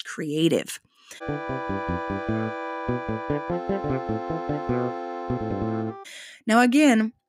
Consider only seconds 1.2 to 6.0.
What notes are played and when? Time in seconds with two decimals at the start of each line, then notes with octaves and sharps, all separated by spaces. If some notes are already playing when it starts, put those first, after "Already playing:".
Already playing: E4 B4 D5 G5
1.29 D3
1.49 C3
1.69 G2
1.89 F2
2.10 G2
2.29 A2
2.89 B2
3.09 A2
3.30 D3
3.50 F3 C4 F4 A4
3.69 G3
3.84 D3
3.90 C3
4.09 A2
4.30 E3
4.49 D3
4.69 B2
5.30 B2
5.41 A2
5.50 G2
5.62 A2
5.89 G4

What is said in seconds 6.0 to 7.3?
Now again,